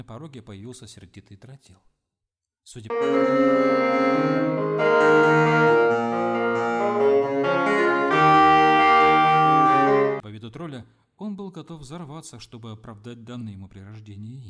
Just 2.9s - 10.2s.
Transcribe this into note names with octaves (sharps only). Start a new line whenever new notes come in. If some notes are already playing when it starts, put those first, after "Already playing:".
Already playing: A#3
C#3
C4
C#3
G3
A#3
C#3
D#3
D#3
G#3
G#3 A#3
D#3
D#3
A#3
A#2
A#2
F3
A#3
A#2
G#3
C#3
C#3
F3 C#4
G#3
F4
C#3
D#3 G4
D#3
A#3
A#3
D#3
D#3
C#3
C#3
G#3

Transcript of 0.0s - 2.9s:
пороге появился сердитый тротил. Судя